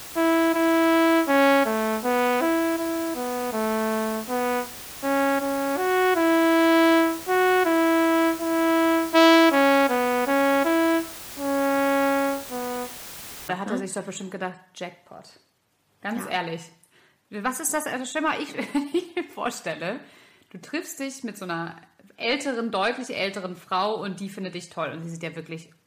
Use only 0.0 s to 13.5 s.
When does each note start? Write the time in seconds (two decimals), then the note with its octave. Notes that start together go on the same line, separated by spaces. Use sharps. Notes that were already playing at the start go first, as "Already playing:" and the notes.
0.17 E4
0.54 E4
1.28 C#4
1.66 A3
2.04 B3
2.41 E4
2.78 E4
3.15 B3
3.53 A3
4.29 B3
5.03 C#4
5.41 C#4
5.77 F#4
6.16 E4
7.28 F#4
7.65 E4
8.40 E4
9.14 E4
9.52 C#4
9.89 B3
10.27 C#4
10.64 E4
11.39 C#4
12.51 B3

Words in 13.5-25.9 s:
Boah, da hat er ne? sich doch bestimmt gedacht, Jackpot. Ganz ja. ehrlich. Was ist das? Also stell mal, ich, ich mir vorstelle, du triffst dich mit so einer älteren, deutlich älteren Frau und die findet dich toll und die sieht ja wirklich